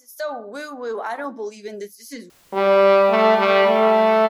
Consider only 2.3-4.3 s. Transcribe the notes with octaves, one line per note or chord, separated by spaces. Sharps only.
G3
A3
G3
A3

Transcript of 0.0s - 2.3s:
is so woo woo. I don't believe in this. This is